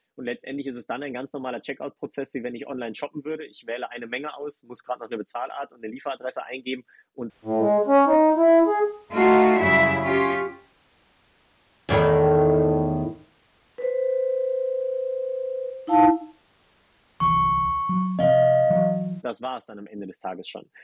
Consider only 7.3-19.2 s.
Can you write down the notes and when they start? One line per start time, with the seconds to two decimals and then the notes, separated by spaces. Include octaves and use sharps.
7.45 A2
7.60 G#3
7.88 C#4
8.07 D#4
8.37 E4
8.67 G#4
9.12 A3 D#4 F4 F#4
9.59 F#2 C#3 G3 E4 E5
10.03 C#4 F4 G4
11.89 E2 A2 D#3
13.78 B4 C5
15.87 D#4 E4 F5 A5
17.20 D1 C2 E3 C#6
17.89 F#3
18.19 C3 F3 C4 D#5 F5
18.70 E3 F#3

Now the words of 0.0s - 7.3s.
Und letztendlich ist es dann ein ganz normaler Checkout-Prozess, wie wenn ich online shoppen würde. Ich wähle eine Menge aus, muss gerade noch eine Bezahlart und eine Lieferadresse eingeben und